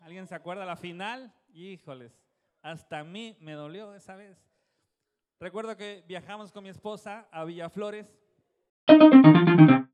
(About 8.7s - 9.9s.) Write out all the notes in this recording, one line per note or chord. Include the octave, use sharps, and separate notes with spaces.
D#4 D#5
D#4 D#5
C4 C5
D#3 D#4
F3 F4
F3 F4
D#3 D#4
C3 C4